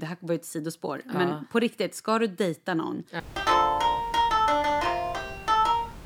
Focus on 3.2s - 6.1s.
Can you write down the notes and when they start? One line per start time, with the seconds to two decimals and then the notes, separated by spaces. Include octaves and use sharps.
3.36 G4
3.47 D3 F3 A#3 A4
3.80 A#4
4.14 A#4
4.31 A4
4.48 D4
4.64 D4
4.81 C3 D#3 A#3 F4
5.15 G4
5.48 A4
5.65 A#4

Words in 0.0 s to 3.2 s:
det här var ju ett sidospår. Men på riktigt, ska du dejta någon,